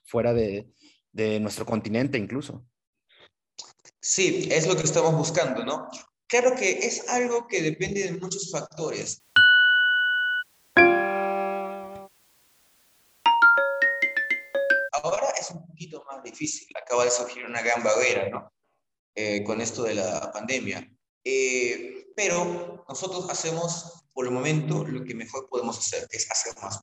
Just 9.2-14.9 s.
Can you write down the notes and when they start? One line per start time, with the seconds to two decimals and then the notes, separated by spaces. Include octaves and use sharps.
9.36 F#6 F#7
10.77 G3 F4 G#6 D7
13.26 A#5
13.42 F6
13.58 C#5
13.82 A#6
14.02 C7
14.17 A6
14.31 C7
14.55 C#5
14.70 G6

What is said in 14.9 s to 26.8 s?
Ahora es un poquito más difícil. Acaba de surgir una gran barrera, ¿no? Eh, con esto de la pandemia. Eh, pero nosotros hacemos, por el momento, lo que mejor podemos hacer es hacer más